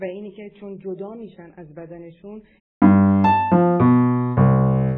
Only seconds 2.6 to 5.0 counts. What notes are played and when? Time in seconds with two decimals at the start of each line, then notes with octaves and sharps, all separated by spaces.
2.82 G2
3.24 A5
3.52 F3
3.80 B2
4.37 C2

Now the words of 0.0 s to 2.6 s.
و اینی که چون جدا میشن از بدنشون